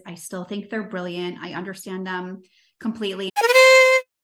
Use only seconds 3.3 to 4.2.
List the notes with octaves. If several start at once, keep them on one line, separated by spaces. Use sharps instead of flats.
G#5
A#4
B4
C5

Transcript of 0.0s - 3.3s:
I still think they're brilliant. I understand them completely.